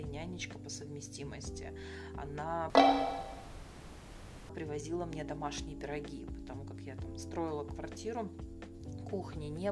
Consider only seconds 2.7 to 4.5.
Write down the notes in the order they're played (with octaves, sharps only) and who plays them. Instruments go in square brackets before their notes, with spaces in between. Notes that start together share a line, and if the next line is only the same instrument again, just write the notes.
[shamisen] C#4 E5 G5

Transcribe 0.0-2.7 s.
нянечка по совместимости, она